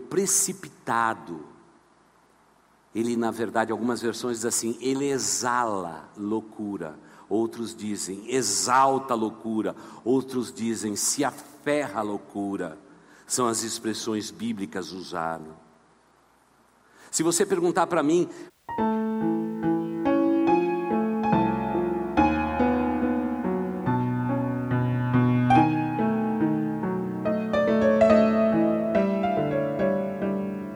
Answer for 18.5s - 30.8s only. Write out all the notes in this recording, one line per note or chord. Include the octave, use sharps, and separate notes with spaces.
A#5
A3 A5
E3
E3
C#4
F3 G#5
A3
G#5
C2 A5
F3
D#2 G#5
B3
B3
F#3
B2 A5
C#4
B2
B2
G5
D#3 G#5
A3
D#3
F#3
A3 D#5
D5
A3
C#5
E5
A3 D#5
E3
G3 E5
F5
D3
C#5
G3 C#5
G3